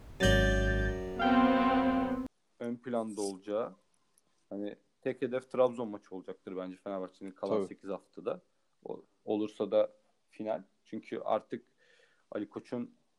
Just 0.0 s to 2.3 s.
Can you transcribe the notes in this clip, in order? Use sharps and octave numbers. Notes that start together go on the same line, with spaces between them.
G#1 F#2 D5 G6 A6
B3 C4 F5 G5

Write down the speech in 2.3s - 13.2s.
ön planda olacağı hani tek hedef Trabzon maçı olacaktır bence Fenerbahçe'nin kalan Tabii. 8 haftada. O, olursa da final. Çünkü artık Ali Koç'un